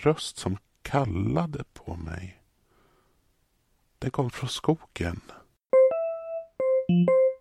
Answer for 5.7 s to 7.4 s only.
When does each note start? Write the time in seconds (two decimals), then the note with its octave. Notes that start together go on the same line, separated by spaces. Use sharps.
5.73 C5
5.91 E5
6.60 C5
6.89 F3
7.08 C5